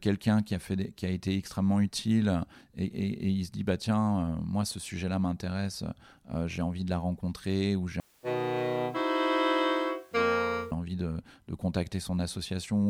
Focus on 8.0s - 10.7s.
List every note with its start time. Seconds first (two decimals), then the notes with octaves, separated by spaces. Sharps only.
8.25 B2 D#3
8.94 D#4 E4 F#4 C5
10.14 F2 A#3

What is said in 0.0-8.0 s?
quelqu'un qui, a qui a été extrêmement utile et, et, il se dit bah tiens, euh, moi ce sujet-là m'intéresse, euh, j'ai envie de la rencontrer ou j'ai